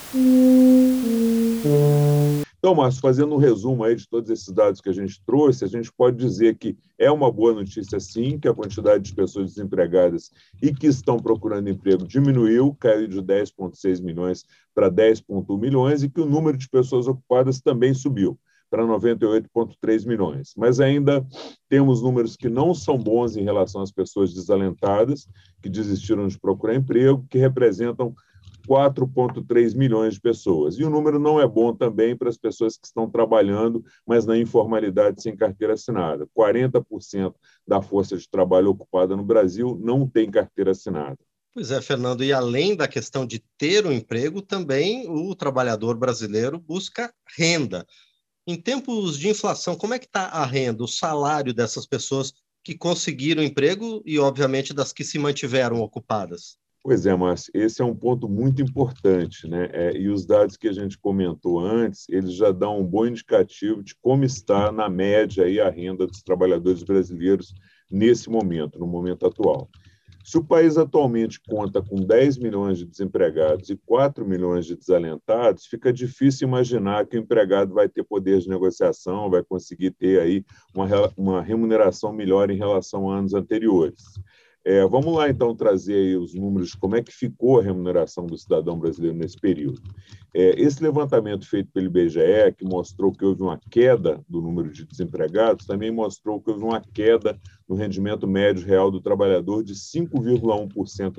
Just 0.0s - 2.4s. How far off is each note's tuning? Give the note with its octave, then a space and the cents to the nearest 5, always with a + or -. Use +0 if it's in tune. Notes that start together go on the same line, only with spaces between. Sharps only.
C4 -35
A#3 -35
D3 -10